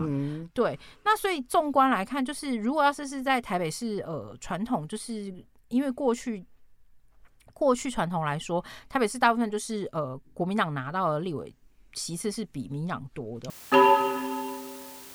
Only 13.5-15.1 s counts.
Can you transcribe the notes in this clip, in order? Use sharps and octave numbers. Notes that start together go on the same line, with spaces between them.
C4 G4 C#5 A5 B5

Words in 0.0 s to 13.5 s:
嗯，对，那所以纵观来看，就是如果要是是在台北市呃传统，就是因为过去。过去传统来说，台北市大部分就是呃，国民党拿到的立委其次是比民党多的。